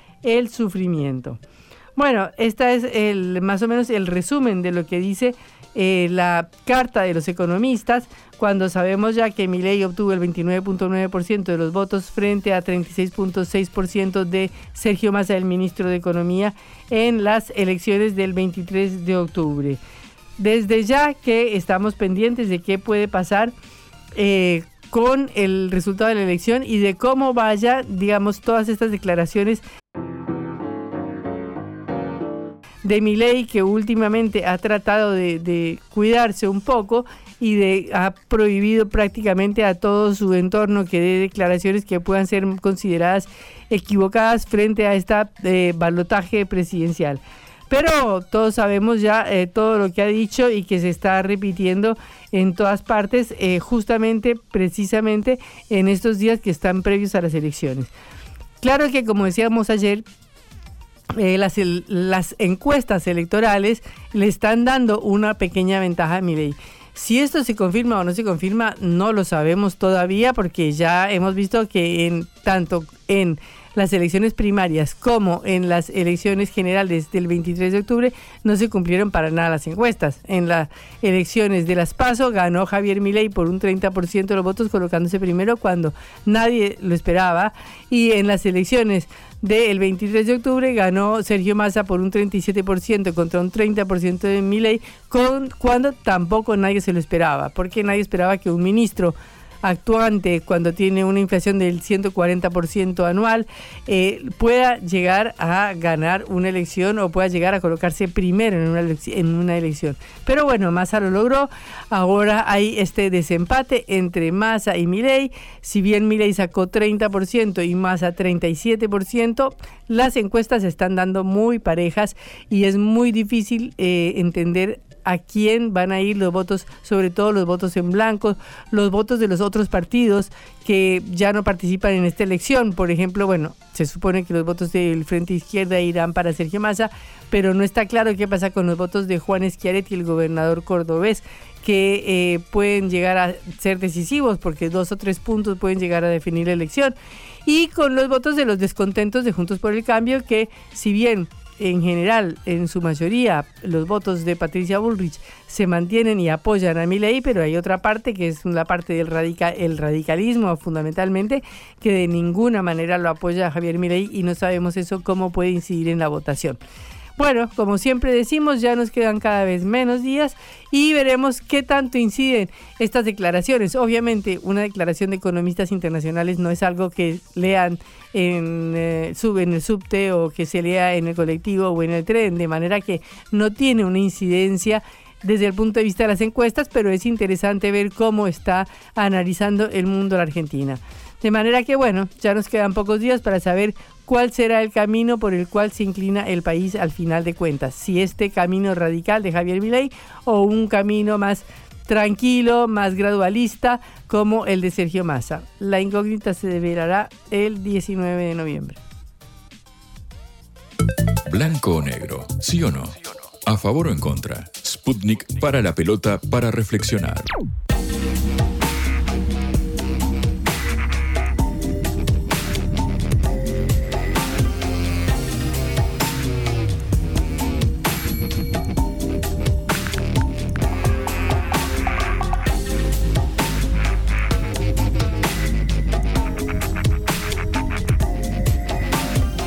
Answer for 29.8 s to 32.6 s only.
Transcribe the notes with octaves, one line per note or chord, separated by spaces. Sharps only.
F2 C3 E3
E1 E2 C3 E3
G#2 F3 A3 C#4
G#1 F#2 D#3 F#3 A#3
C#2 C#3 F#3 A3
G#1 G#2 D#3
E1 E2 C#3 F#3 A#3
G2 E3 A3 D4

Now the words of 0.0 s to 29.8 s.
el sufrimiento. Bueno, esta es el, más o menos el resumen de lo que dice eh, la carta de los economistas, cuando sabemos ya que Milei obtuvo el 29.9% de los votos frente a 36.6% de Sergio Massa, el ministro de Economía, en las elecciones del 23 de octubre. Desde ya que estamos pendientes de qué puede pasar eh, con el resultado de la elección y de cómo vaya, digamos, todas estas declaraciones